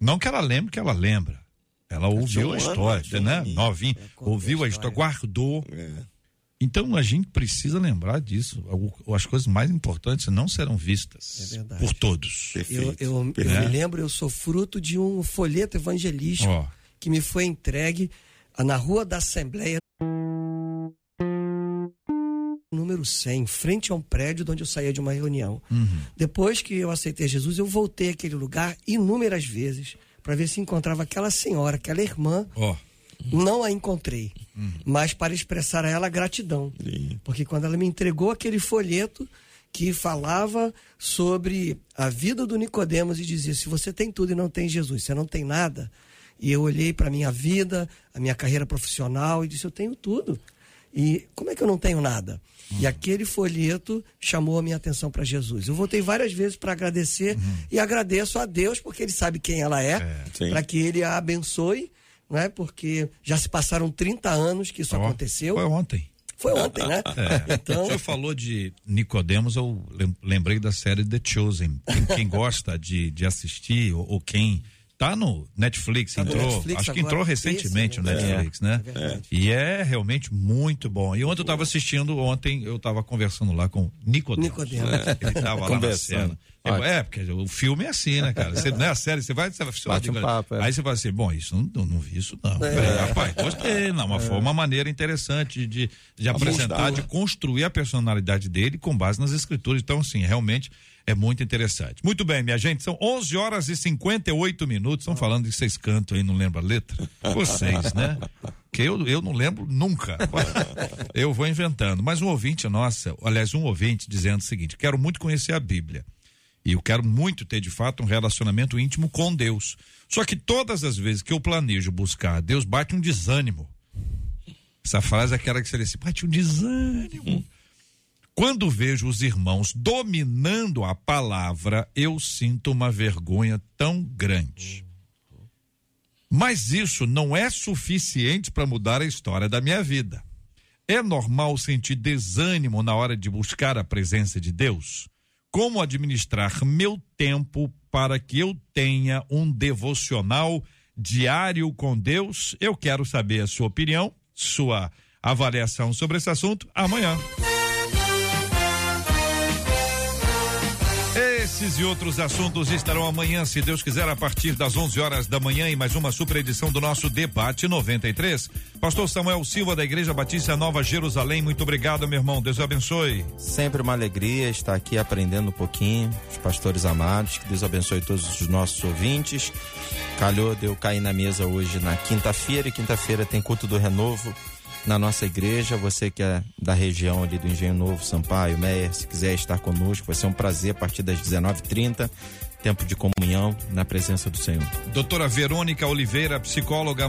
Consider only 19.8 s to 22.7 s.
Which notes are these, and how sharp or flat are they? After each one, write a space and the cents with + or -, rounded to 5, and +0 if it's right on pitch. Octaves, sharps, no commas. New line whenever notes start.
E3 -30
F3 +15
D4 +40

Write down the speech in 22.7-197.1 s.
número 100, em frente a um prédio de onde eu saía de uma reunião. Depois que eu aceitei Jesus, eu voltei àquele lugar inúmeras vezes para ver se encontrava aquela senhora, aquela irmã. Ó. Não a encontrei, mas para expressar a ela gratidão. Sim. Porque quando ela me entregou aquele folheto que falava sobre a vida do Nicodemos e dizia: se você tem tudo e não tem Jesus, você não tem nada. E eu olhei para minha vida, a minha carreira profissional e disse: eu tenho tudo. E como é que eu não tenho nada? E aquele folheto chamou a minha atenção para Jesus. Eu voltei várias vezes para agradecer e agradeço a Deus porque Ele sabe quem ela é, Sim. para que Ele a abençoe, não é? Porque já se passaram 30 anos que isso Ó, aconteceu. Foi ontem. Foi ontem, né? É. Então, O senhor falou de Nicodemos, eu lem- lembrei da série The Chosen. Quem, quem gosta de, de assistir, ou, ou quem tá no Netflix, Tá no entrou, Netflix acho que agora, entrou recentemente no né? Netflix, né? É. E é realmente muito bom. E ontem eu estava assistindo, ontem eu estava conversando lá com Nicodemos. Nicodemos. Ele tava lá na Conversando. cena. É, é, porque o filme é assim, né, cara? Você, não é a série, você vai, você vai Bate um papo, é. Aí você vai assim, bom, isso não, não, vi isso não. Peraí, rapaz, gostei, não, mas foi uma maneira interessante de, de apresentar, de construir a personalidade dele com base nas escrituras. Então, assim, realmente é muito interessante. Muito bem, minha gente, são 11 horas e 58 minutos. Estão falando que vocês cantam aí, não lembra a letra? Vocês, né? Que eu, eu não lembro nunca. Eu vou inventando. Mas um ouvinte, nossa, aliás, um ouvinte dizendo o seguinte: quero muito conhecer a Bíblia. E eu quero muito ter de fato um relacionamento íntimo com Deus. Só que todas as vezes que eu planejo buscar a Deus, bate um desânimo. Essa frase é aquela que você diz assim, bate um desânimo. Quando vejo os irmãos dominando a palavra, eu sinto uma vergonha tão grande. Mas isso não é suficiente para mudar a história da minha vida. É normal sentir desânimo na hora de buscar a presença de Deus? Como administrar meu tempo para que eu tenha um devocional diário com Deus? Eu quero saber a sua opinião, sua avaliação sobre esse assunto amanhã. Esses e outros assuntos estarão amanhã, se Deus quiser, a partir das 11 horas da manhã, em mais uma super edição do nosso Debate 93. Pastor Samuel Silva, da Igreja Batista Nova Jerusalém, muito obrigado, meu irmão. Deus abençoe. Sempre uma alegria estar aqui aprendendo um pouquinho, os pastores amados, que Deus abençoe todos os nossos ouvintes. Calhou de eu cair na mesa hoje na quinta-feira, e quinta-feira tem culto do renovo na nossa igreja. Você que é da região ali do Engenho Novo, Sampaio, Meia, se quiser estar conosco, vai ser um prazer a partir das 19h30, tempo de comunhão na presença do Senhor. Doutora Verônica Oliveira, psicóloga,